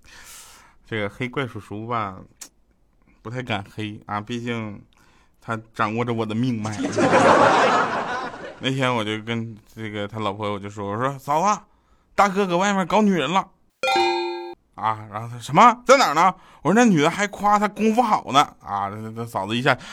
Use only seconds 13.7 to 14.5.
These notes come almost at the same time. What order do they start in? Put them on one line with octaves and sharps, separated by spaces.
C5 G5 A5 F4 A#5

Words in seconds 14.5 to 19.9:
啊！”然后他什么在哪呢？我说那女的还夸他功夫好呢啊！他他嫂子一下，